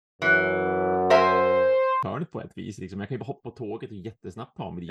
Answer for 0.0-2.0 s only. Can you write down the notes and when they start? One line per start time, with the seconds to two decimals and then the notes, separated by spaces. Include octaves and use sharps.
0.22 F#2 E3
1.10 A#4 C5 E5 G#5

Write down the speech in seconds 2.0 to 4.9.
hörnet på ett vis. Liksom. Jag kan ju bara hoppa på tåget och jättesnabbt ta mig dit.